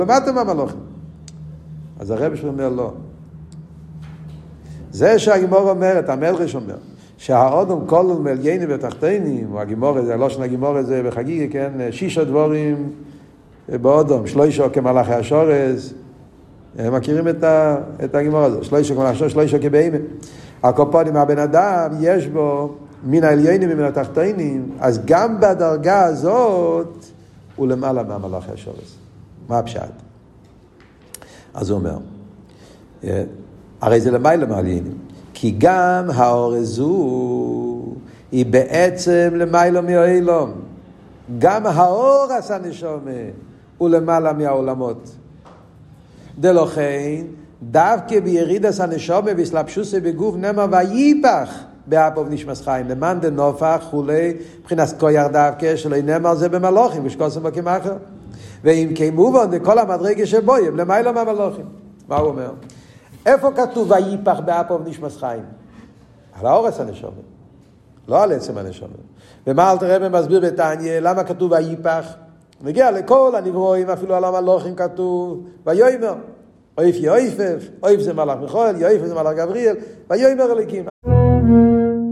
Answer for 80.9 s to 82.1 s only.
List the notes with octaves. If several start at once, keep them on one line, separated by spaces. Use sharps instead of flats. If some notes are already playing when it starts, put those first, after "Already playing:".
E2 B2 B3
A#3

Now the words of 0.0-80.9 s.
למטה מהמלוכים. אז הרב שלו אומר לא. זה שהגימור אומרת, המלרש אומר, שהאודום כלול מעליינים ותחתינים, או הגימור הזה, הלושן הגימור הזה בחגיגה, כן, שישה דבורים באודום, שלוישו כמלאכי השורס, הם מכירים את, ה, את הגימור הזה, שלוישו כמלאכי השורס, שלוישו כבהימה. הקופונים, הבן אדם, יש בו מן העליינים ומן התחתינים, אז גם בדרגה הזאת הוא למעלה מהמלאכי השורס. מה הפשט? אז הוא אומר, אה, הרי זה למעלה מהעליינים, כי גם האורזו היא בעצם למעלה מהאילום. גם האור עשה נשומה הוא למעלה מהעולמות. דלוכן, דווקא בירידס הנשומה והסלבשוסי בגוף נאמר וייפח באפוב נשמס חיים, למאן דנופח כולי, מבחינת כויר דווקא שלא נאמר זה במלוכים, ושקוסם בקים אחר. ואם כמובן דכל המדרגה שבוים, למיילא מהמלוכים. מה הוא אומר? איפה כתוב וייפח באפוב נשמס חיים? על האורס הנשומה, לא על עצם הנשומה. ומה אלתר רבי מסביר בתניא, למה כתוב וייפח? מגיע לכל הנברואים, אפילו על המלוכים כתוב, ויאמר. אויף יויפף, אויף זה מלאך מיכואל, יויפף זה מלאך גבריאל, ויאמר אליקים,